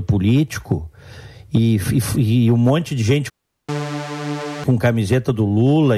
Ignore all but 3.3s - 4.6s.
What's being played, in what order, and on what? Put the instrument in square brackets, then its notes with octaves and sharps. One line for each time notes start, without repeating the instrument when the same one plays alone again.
[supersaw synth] D3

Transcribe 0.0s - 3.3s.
político e, e, e, um monte de gente